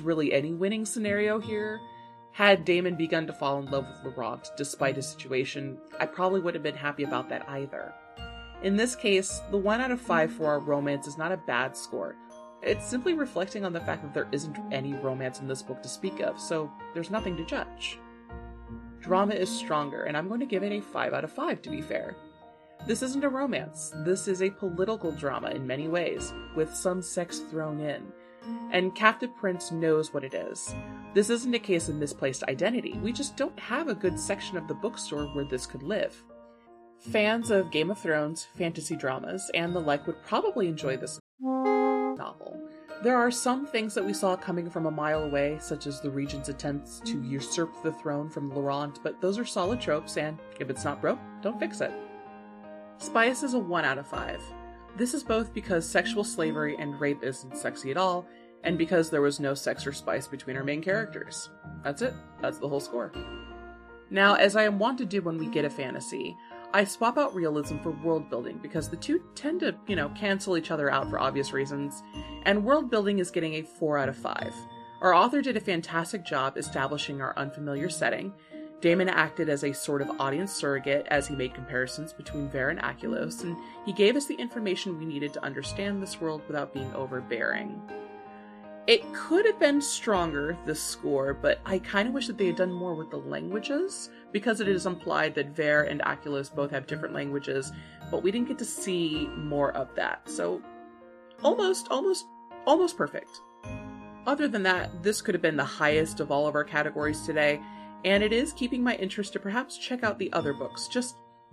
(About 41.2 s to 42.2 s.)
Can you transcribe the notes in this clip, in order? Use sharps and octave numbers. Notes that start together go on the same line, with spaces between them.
C4
G#4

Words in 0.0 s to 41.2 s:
really any winning scenario here, had Damen begun to fall in love with Laurent despite his situation, I probably wouldn't have been happy about that either. In this case, the 1 out of 5 for our romance is not a bad score. It's simply reflecting on the fact that there isn't any romance in this book to speak of, so there's nothing to judge. Drama is stronger, and I'm going to give it a 5 out of 5 to be fair. This isn't a romance, this is a political drama in many ways, with some sex thrown in and Captive Prince knows what it is. This isn't a case of misplaced identity, we just don't have a good section of the bookstore where this could live. Fans of Game of Thrones, fantasy dramas, and the like would probably enjoy this